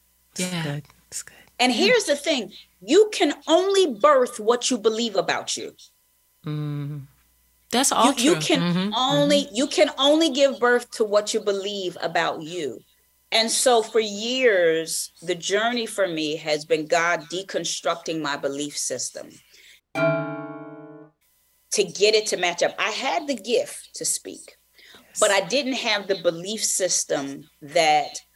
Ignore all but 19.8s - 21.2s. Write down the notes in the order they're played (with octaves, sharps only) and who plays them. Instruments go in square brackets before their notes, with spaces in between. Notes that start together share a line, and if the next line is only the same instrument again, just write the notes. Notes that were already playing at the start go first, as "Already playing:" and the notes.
[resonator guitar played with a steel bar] D3 D#3 C#4 E5 G5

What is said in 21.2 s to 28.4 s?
to get it to match up. I had the gift to speak, yes. but I didn't have the belief system that